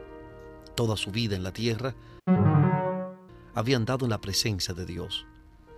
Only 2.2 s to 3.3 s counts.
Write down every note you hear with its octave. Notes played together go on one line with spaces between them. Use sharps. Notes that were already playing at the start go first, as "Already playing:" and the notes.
F#3
G#2
D#3
D3
F#3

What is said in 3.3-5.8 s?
había andado en la presencia de Dios.